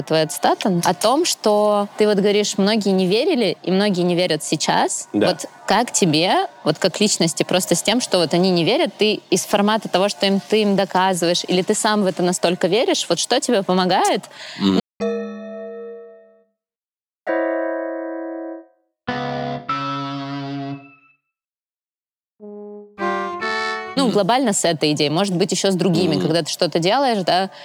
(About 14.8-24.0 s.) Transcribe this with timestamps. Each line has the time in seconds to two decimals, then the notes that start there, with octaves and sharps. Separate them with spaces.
15.00 G#3 A#4 E5
17.27 E4 C5 C#5 D#5 E5 F#5
19.09 C#2 B3
19.69 C#3 E6
22.41 G#3
22.99 G3 F4 G4
23.41 A3 F#4 A4